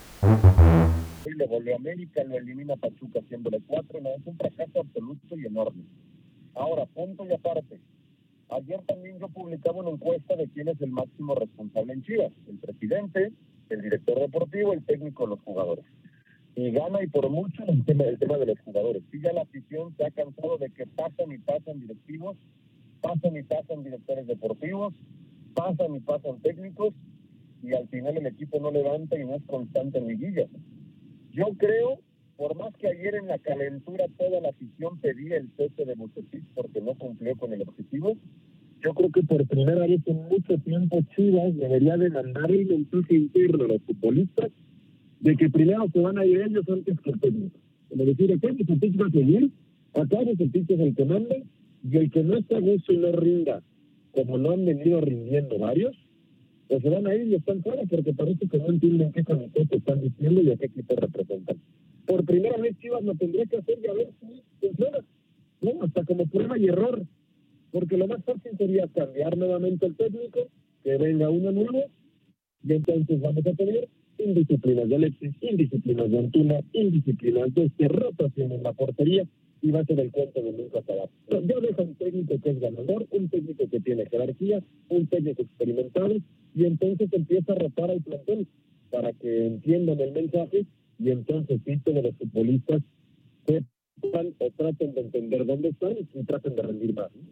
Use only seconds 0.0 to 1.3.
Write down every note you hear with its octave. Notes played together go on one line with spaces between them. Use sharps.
G2
A2
F#2
E2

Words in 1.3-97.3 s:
y le volvió a América, lo elimina Pachuca haciéndole cuatro, no, es un fracaso absoluto y enorme. Ahora, punto y aparte. Ayer también yo publicaba una encuesta de quién es el máximo responsable en Chivas, el presidente, el director deportivo, el técnico, los jugadores. Y gana y por mucho el tema, el tema de los jugadores. Sí, ya la afición se ha cansado de que pasan y pasan directivos, pasan y pasan directores deportivos, pasan y pasan técnicos, y al final el equipo no levanta y no es constante en liguillas. Yo creo, por más que ayer en la calentura toda la afición pedía el cese de Bucetich porque no cumplió con el objetivo, yo creo que por primera vez en mucho tiempo Chivas debería de mandar el mensaje interno a los futbolistas de que primero se van a ir ellos antes que el técnico. Como decir, acá pitch va a seguir, acá pitch es el que manda, y el que no está a gusto y no rinda, como no han venido rindiendo varios, pues se van a ir y están fuera porque parece que no entienden qué comité están diciendo y a qué equipo representan. Por primera vez Chivas lo tendría que hacer y a ver si funciona. No, hasta como prueba y error. Porque lo más fácil sería cambiar nuevamente el técnico, que venga uno nuevo, y entonces vamos a tener indisciplinas de Alexis, indisciplinas de Antuna, indisciplinas de este rotación en la portería, y va a ser el cuento de nunca acabar. No, ya deja un técnico que es ganador, un técnico que tiene jerarquía, un técnico experimentado, y entonces empieza a rotar al plantel para que entiendan el mensaje y entonces sí de los futbolistas sepan o traten de entender dónde están y traten de rendir más.